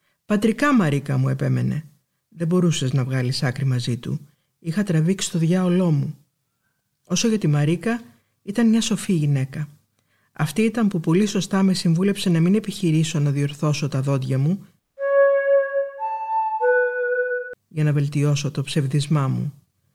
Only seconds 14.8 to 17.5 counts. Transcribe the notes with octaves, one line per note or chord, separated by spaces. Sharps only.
C#5
A5
B4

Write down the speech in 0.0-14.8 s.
«Πατρικά Μαρίκα μου» επέμενε. Δεν μπορούσες να βγάλεις άκρη μαζί του. Είχα τραβήξει το διάολό μου. Όσο για τη Μαρίκα ήταν μια σοφή γυναίκα. Αυτή ήταν που πολύ σωστά με συμβούλεψε να μην επιχειρήσω να διορθώσω τα δόντια μου